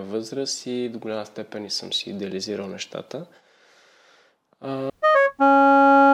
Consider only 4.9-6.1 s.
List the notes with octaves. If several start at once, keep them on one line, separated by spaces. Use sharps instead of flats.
D#5
C#5
C#4